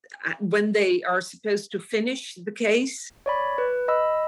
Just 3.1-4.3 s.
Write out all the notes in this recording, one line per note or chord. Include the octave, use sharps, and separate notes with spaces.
C#5 D5 B5
B4
D#5 B5 E6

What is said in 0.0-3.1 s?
when they are supposed to finish the case.